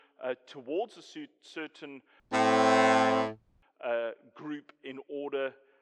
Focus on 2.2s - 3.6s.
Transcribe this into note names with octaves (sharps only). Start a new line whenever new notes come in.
A2 C4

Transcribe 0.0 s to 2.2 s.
uh, towards a certain